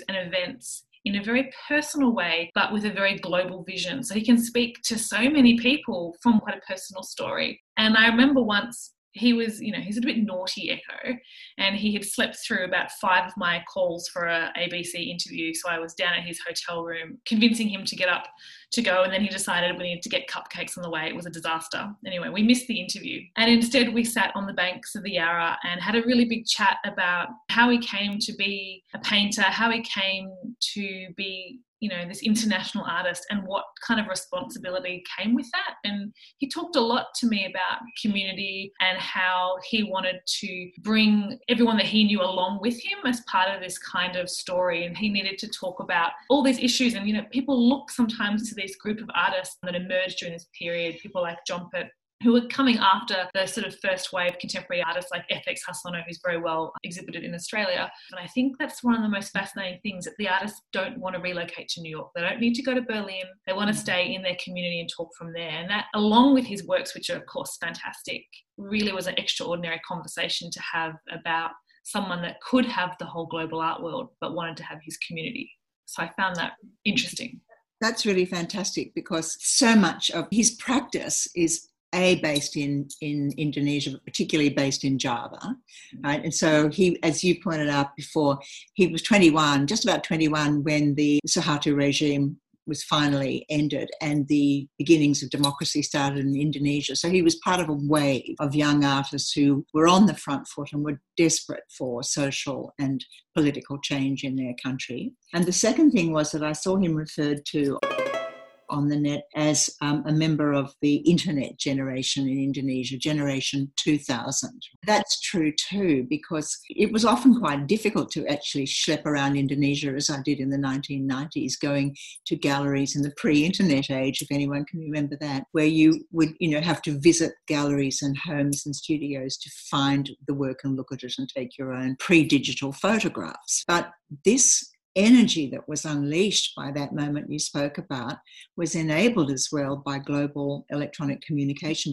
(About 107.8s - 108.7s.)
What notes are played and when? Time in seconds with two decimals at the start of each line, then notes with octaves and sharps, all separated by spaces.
107.83 C#5
107.91 D#5
107.98 C5
108.06 C#5
108.14 E5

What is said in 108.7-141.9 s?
on the net as um, a member of the internet generation in Indonesia, Generation 2000. That's true too, because it was often quite difficult to actually schlep around Indonesia as I did in the 1990s, going to galleries in the pre internet age, if anyone can remember that, where you would you know, have to visit galleries and homes and studios to find the work and look at it and take your own pre digital photographs. But this energy that was unleashed by that moment you spoke about was enabled as well by global electronic communication,